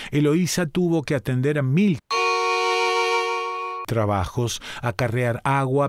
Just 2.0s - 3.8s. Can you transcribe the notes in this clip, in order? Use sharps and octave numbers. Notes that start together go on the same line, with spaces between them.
F#4 A#4 C#6